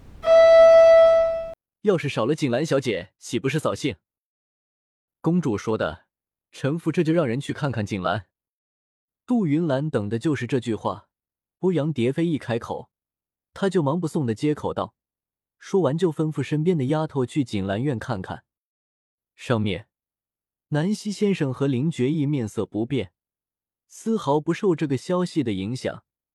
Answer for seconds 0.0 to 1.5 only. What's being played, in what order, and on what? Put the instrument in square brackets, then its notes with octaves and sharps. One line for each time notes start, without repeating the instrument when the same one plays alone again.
[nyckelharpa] E5